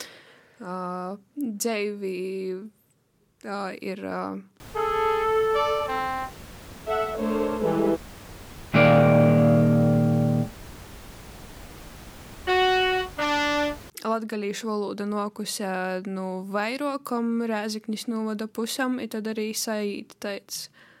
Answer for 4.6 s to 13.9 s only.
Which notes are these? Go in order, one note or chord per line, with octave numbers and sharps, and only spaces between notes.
G#4 A4
D5
C4
A4 E5 F#5
A3 D4 A#4 C5 C#5
E3 G3 G#3 G4 A4 B4
A#2 D#3 G#3 A#3 D5
F#4
D4